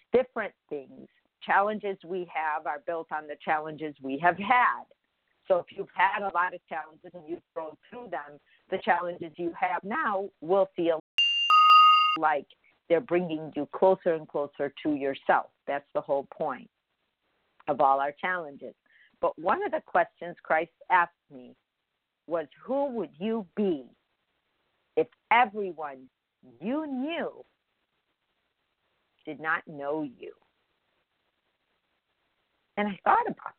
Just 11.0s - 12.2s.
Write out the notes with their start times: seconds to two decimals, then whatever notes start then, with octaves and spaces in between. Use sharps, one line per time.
11.18 F7
11.50 D#6
11.70 D#6